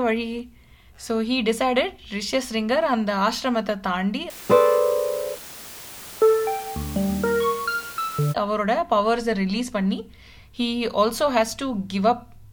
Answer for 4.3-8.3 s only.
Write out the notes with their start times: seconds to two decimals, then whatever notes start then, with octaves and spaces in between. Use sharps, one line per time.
4.49 G#4 A4 B4 C5 D5
6.22 A4
6.47 G5
6.76 D2
6.96 G3
7.09 D#2
7.24 A#4
7.40 C#6
7.67 F6
7.98 E6
8.18 D3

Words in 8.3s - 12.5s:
அவரோட பவர்ஸை ரிலீஸ் பண்ணி he also has to give up